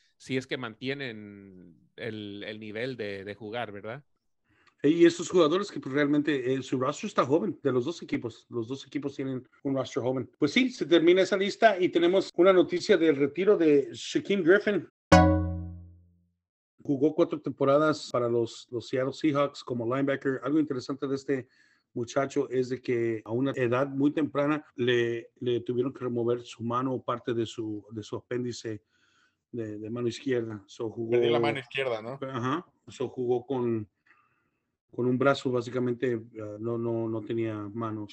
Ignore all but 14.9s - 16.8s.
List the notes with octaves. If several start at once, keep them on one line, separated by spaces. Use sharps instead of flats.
F2 D#4 C#5 F#5 B5